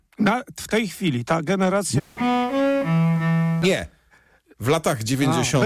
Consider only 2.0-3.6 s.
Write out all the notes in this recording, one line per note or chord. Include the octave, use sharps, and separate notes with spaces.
B3
C#4
E3
E3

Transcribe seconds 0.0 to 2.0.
Na, w tej chwili ta generacja...